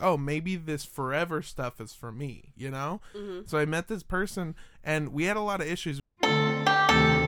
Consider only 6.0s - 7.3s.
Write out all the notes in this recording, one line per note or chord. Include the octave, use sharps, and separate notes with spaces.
D3 A3 C4 F4 A4
G4
D2 C3 D#3 A4